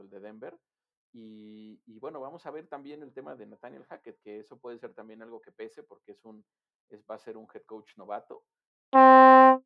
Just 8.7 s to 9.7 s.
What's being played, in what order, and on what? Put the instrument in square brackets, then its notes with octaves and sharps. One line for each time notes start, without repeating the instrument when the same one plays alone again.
[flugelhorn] C4